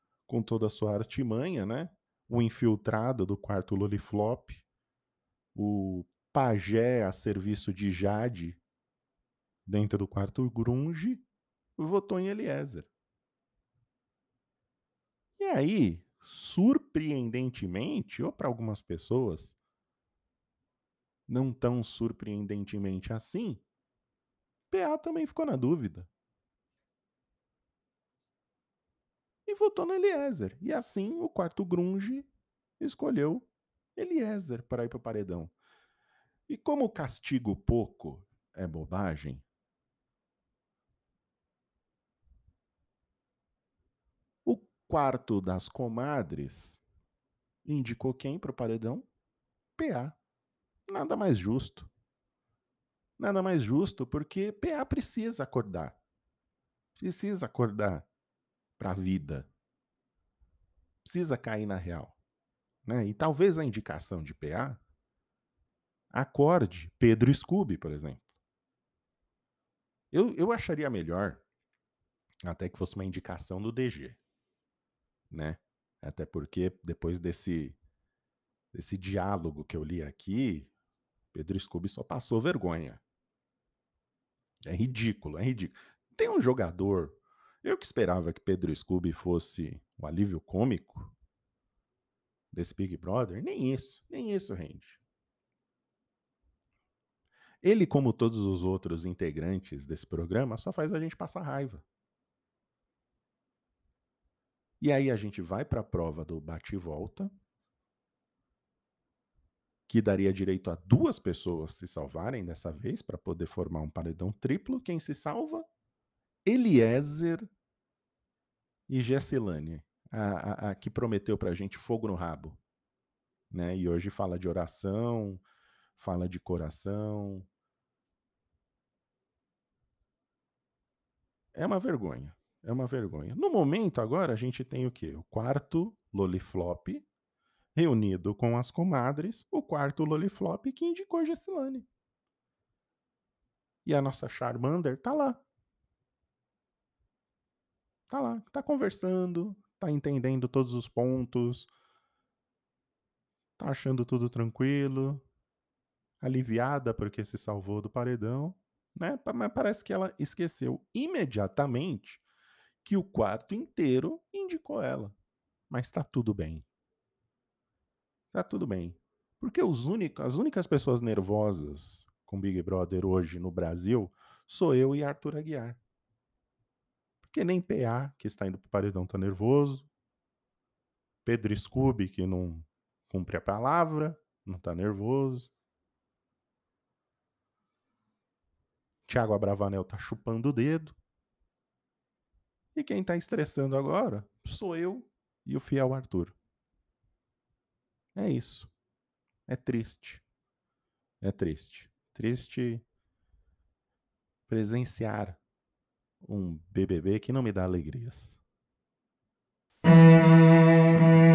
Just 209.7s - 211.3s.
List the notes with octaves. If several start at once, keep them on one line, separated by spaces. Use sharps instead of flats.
E3
E3
E3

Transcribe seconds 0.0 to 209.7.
com toda a sua artimanha, né? o infiltrado do quarto Loliflop, o pajé a serviço de Jade dentro do quarto Grunge, votou em Eliezer. E aí, surpreendentemente, ou para algumas pessoas, não tão surpreendentemente assim, PA também ficou na dúvida. E votou no Eliezer. E assim o quarto Grunge escolheu Eliezer para ir para o paredão. E como castigo pouco é bobagem, quarto das comadres indicou quem para o paredão? PA. Nada mais justo. Nada mais justo porque PA precisa acordar. Precisa acordar para a vida. Precisa cair na real. Né? E talvez a indicação de PA acorde Pedro Scooby, por exemplo. Eu, eu acharia melhor até que fosse uma indicação do DG né? Até porque depois desse desse diálogo que eu li aqui, Pedro Scooby só passou vergonha. É ridículo, é ridículo. Tem um jogador, eu que esperava que Pedro Scooby fosse o alívio cômico desse Big Brother, nem isso, nem isso rende. Ele, como todos os outros integrantes desse programa, só faz a gente passar raiva. E aí a gente vai para a prova do bate e volta, que daria direito a duas pessoas se salvarem dessa vez para poder formar um paredão triplo. Quem se salva? Eliezer e Gessilane, a, a, a que prometeu para a gente fogo no rabo. Né? E hoje fala de oração, fala de coração. É uma vergonha. É uma vergonha. No momento, agora, a gente tem o quê? O quarto Loliflop, reunido com as comadres, o quarto Loliflop que indicou Gessilane. E a nossa Charmander tá lá. Tá lá, tá conversando, tá entendendo todos os pontos, tá achando tudo tranquilo, aliviada porque se salvou do paredão, né? Mas parece que ela esqueceu imediatamente que o quarto inteiro indicou ela. Mas tá tudo bem. Tá tudo bem. Porque os únicos, as únicas pessoas nervosas com Big Brother hoje no Brasil sou eu e Arthur Aguiar. Porque nem PA, que está indo pro paredão, tá nervoso. Pedro Scooby, que não cumpre a palavra, não tá nervoso. Tiago Abravanel tá chupando o dedo. E quem está estressando agora sou eu e o fiel Arthur. É isso. É triste. É triste. Triste presenciar um BBB que não me dá alegrias.